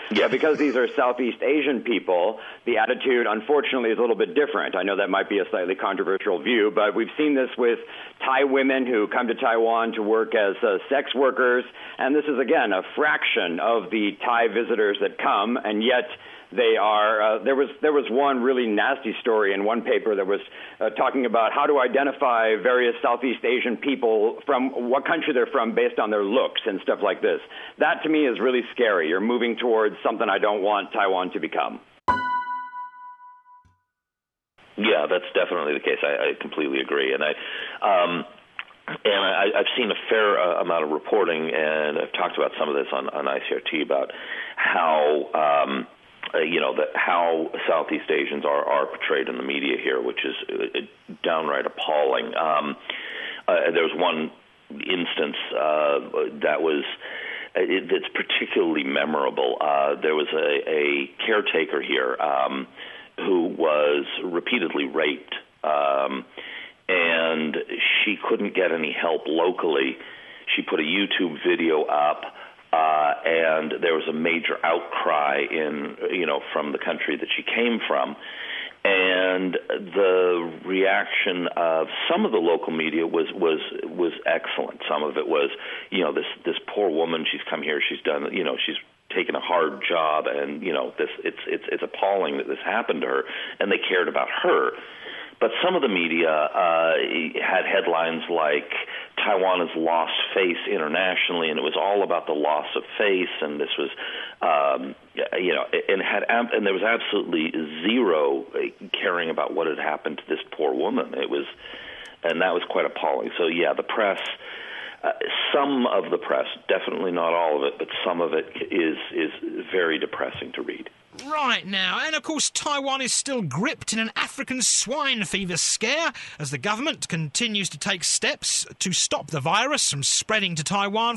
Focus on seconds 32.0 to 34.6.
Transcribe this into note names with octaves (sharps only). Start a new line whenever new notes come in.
B5 F#6